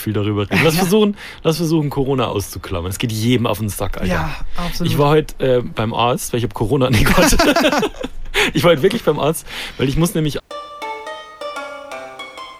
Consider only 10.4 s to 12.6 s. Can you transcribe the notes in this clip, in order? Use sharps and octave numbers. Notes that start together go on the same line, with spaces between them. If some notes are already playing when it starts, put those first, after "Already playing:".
D5
A4
D#5
D5
C#4
C3
C#6
C6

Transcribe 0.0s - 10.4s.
viel darüber reden. Lass versuchen, lass versuchen, Corona auszuklammern. Es geht jedem auf den Sack, Alter. Ja, absolut. Ich war heute äh, beim Arzt, weil ich habe Corona nicht Gott. ich war heute wirklich beim Arzt, weil ich muss nämlich